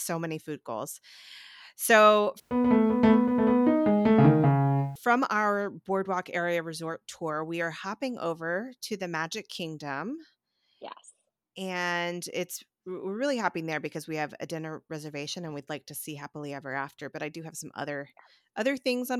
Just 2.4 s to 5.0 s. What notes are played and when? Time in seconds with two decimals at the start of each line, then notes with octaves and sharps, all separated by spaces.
2.51 B3
2.64 B3
2.71 A3
2.90 B3
3.03 A3
3.09 B3
3.28 B3
3.38 A3
3.47 B3
3.67 D#4
3.86 G#3
4.05 A3
4.18 C#3
4.24 D#3
4.44 C#3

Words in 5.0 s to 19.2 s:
from our Boardwalk Area Resort tour, we are hopping over to the Magic Kingdom Yes. and it's we're really hopping there because we have a dinner reservation and we'd like to see happily ever after but i do have some other other things on